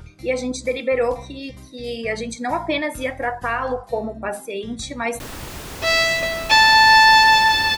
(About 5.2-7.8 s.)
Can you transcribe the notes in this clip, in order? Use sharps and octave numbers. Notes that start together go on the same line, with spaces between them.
E5
A5